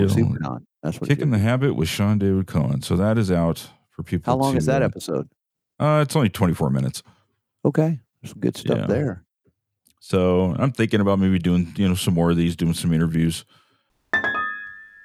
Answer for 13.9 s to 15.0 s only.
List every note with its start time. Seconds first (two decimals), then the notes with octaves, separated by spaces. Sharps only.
14.14 A6
14.24 G#6
14.34 D#6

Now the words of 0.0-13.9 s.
with deal. That's what. kicking the habit with Sean David Cohen. So that is out for people. How long to, is that uh, episode? Uh, it's only 24 minutes. Okay, some good stuff Yeah. there. So I'm thinking about maybe doing, you know, some more of these, doing some interviews